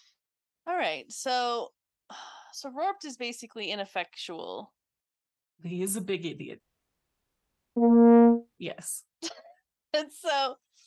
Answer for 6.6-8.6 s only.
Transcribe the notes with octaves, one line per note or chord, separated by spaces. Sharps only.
A#3